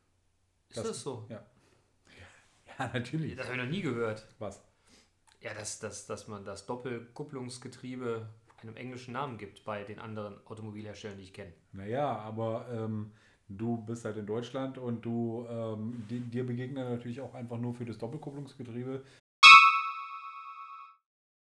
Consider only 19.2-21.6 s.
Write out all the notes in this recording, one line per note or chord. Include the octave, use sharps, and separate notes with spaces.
C#6 D#6 E6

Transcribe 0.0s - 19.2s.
Ist das, das so? Ja. Ja, natürlich. Das habe ich noch nie gehört. Was? Ja, dass, dass, dass man das Doppelkupplungsgetriebe einem englischen Namen gibt bei den anderen Automobilherstellern, die ich kenne. Naja, aber ähm, du bist halt in Deutschland und du ähm, die, dir begegnen natürlich auch einfach nur für das Doppelkupplungsgetriebe